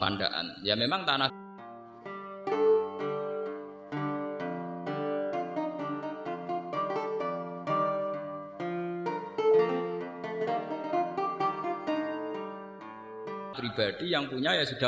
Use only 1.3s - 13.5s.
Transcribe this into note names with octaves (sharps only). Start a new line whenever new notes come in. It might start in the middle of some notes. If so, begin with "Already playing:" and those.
Already playing: G3
A#2
G3
G4
G2 A4
D3 G3
G2
D3 G3
F2
D3 G3
F2 F4
D#4
D3 G3 D4
D#4
F2 F4
F4
D#3 G3 D5
G4
A4
F2 D5
D#3 G3 D5
G2
F3
G2 A#4
A4
F3
A#3
C4
F2
A3
A3
D#3 G3 A#3
D#4
D#4
F2 F4
G4
D#3 G3 G4
F4
A2 D#4
G3
A2
G3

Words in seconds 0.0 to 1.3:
Pandaan. Ya memang tanah